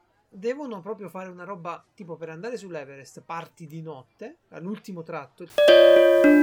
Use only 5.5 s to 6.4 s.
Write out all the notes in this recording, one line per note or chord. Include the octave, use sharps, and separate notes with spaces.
D5
F4 C#5 D#5
F4
D4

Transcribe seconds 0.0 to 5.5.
devono proprio fare una roba tipo per andare sull'Everest, parti di notte, all'ultimo tratto, il